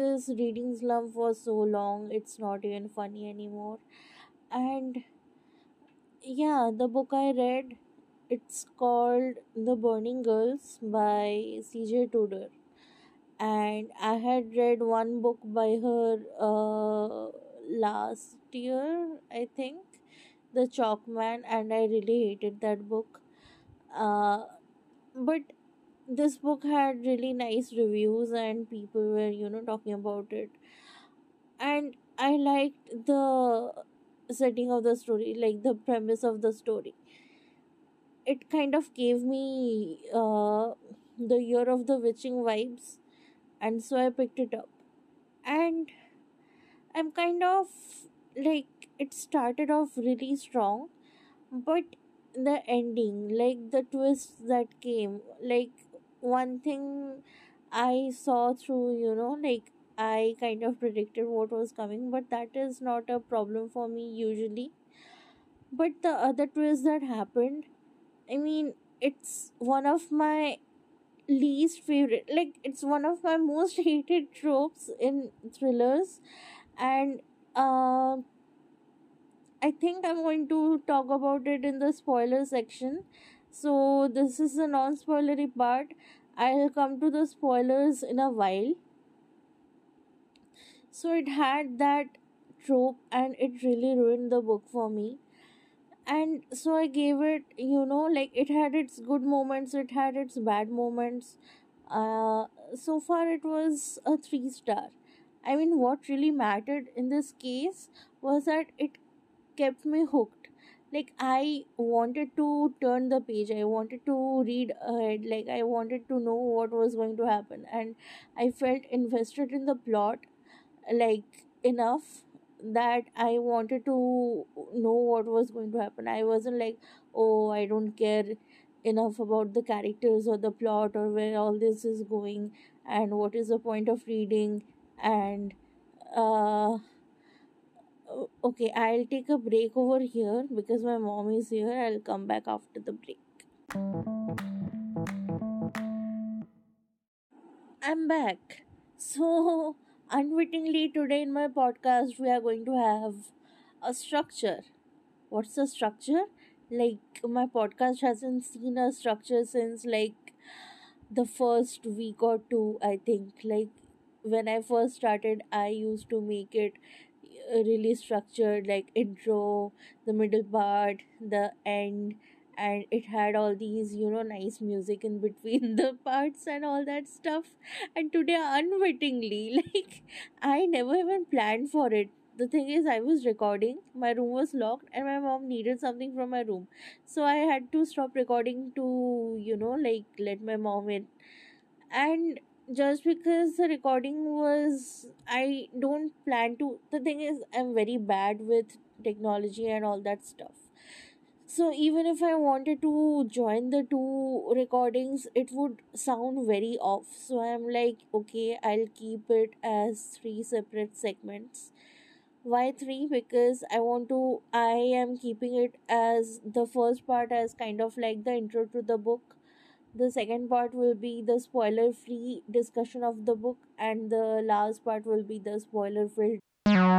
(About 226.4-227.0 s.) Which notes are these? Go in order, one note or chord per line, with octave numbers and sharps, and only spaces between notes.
G#3
F#3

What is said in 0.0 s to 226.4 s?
this reading slump for so long, it's not even funny anymore. And yeah, the book I read, it's called The Burning Girls by CJ Tudor. And I had read one book by her uh, last year, I think, The Chalkman, and I really hated that book. Uh, but this book had really nice reviews and people were you know talking about it. And i liked the setting of the story like the premise of the story. It kind of gave me uh, the year of the witching vibes and so i picked it up and i'm kind of like it started off really strong but the ending like the twist that came like one thing I saw through, you know, like I kind of predicted what was coming, but that is not a problem for me usually. But the other twist that happened, I mean, it's one of my least favorite, like, it's one of my most hated tropes in thrillers, and uh, I think I'm going to talk about it in the spoiler section so, this is the non spoilery part. I'll come to the spoilers in a while. So, it had that trope and it really ruined the book for me. And so, I gave it, you know, like it had its good moments, it had its bad moments. Uh, so far, it was a three star. I mean, what really mattered in this case was that it kept me hooked like i wanted to turn the page i wanted to read ahead like i wanted to know what was going to happen and i felt invested in the plot like enough that i wanted to know what was going to happen. I wasn't like oh i don't care enough about the characters or the plot or where all this is going and what is the point of reading and uh okay i'll take a break over here because my mom is here. I'll come back after the break. I'm back. So unwittingly today in my podcast we are going to have a structure. What's the structure? Like my podcast hasn't seen a structure since like the first week or two i think. Like when i first started i used to make it uh, really structured like intro the middle part the end and it had all these you know nice music in between the parts and all that stuff. And today unwittingly like i never even planned for it. The thing is i was recording my room was locked and my mom needed something from my room. So i had to stop recording to you know like let my mom in. And just because the recording was i don't plan to the thing is i'm very bad with technology and all that stuff so even if i wanted to join the two recordings it would sound very off. So i'm like okay i'll keep it as three separate segments. Why three? Because i want to i am keeping it as the first part as kind of like the intro to the book. The second part will be the spoiler free discussion of the book and the last part will be the spoiler filled